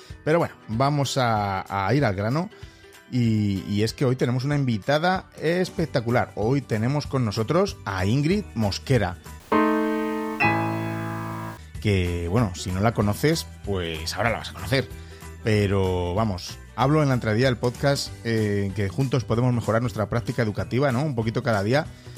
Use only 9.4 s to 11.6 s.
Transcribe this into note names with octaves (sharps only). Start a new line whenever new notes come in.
A3 D#4 C6
A1 E4 G#5 B6 D#7 E7